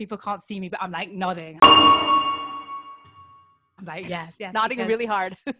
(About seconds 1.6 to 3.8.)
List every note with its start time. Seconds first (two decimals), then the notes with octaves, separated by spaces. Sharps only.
1.62 C#6 F7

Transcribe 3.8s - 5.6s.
I'm like yes yes nodding because, really hard.